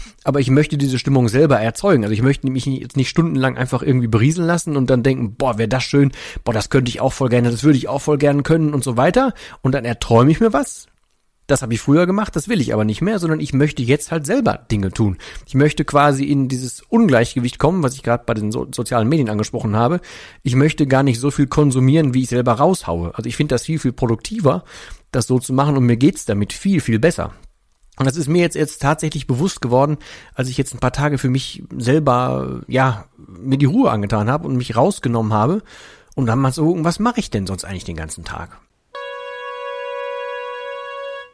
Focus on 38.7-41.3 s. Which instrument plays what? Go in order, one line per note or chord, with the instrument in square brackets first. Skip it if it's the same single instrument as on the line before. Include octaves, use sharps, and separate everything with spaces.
[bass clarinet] B4 [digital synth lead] C#5